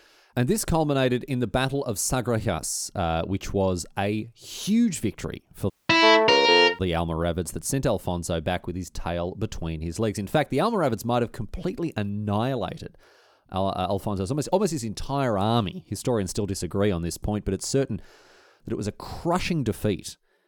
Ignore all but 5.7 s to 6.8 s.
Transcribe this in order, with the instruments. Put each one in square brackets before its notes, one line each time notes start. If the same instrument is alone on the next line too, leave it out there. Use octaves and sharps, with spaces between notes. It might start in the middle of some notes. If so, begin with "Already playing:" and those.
[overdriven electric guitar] E4
[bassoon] A3
[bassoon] C#2 [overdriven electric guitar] A#4
[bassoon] F2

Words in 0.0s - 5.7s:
And this culminated in the Battle of Sagrajas, uh, which was a huge victory for